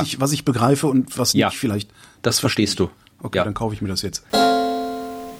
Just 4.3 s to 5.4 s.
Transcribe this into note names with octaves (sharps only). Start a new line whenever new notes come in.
A3 C4 C#5 F5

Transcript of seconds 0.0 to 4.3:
ich was ich begreife und was ja. nicht vielleicht. Das verstehst du. Okay, ja. dann kaufe ich mir das jetzt.